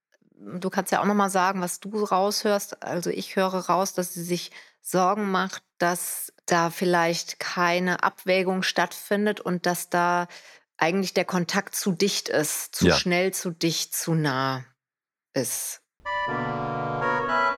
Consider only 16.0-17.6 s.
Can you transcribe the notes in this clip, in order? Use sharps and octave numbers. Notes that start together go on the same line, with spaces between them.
D5 B5
B2 D3 A#3
B3 F#4 A#4 C#5
C#4 B4 E5 F#6